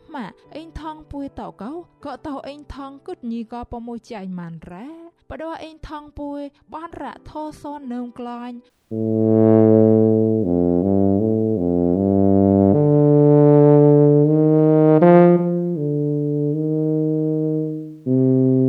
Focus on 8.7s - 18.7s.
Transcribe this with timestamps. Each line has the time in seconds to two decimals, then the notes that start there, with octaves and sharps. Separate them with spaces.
8.92 A2
10.44 F2
10.82 G2
11.20 A2
11.58 F2
11.96 G2
12.73 D3
14.25 D#3
15.01 F3
15.39 F3
15.78 D3
16.53 D#3
18.07 C3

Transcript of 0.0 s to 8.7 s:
ម៉ាអេងថងពួយតោកោក៏តោអេងថងគុតញីក៏ប្រមួយចៃម៉ានរ៉ា បដោអេងថងពួយបនរៈធោសននឹមក្លាញ់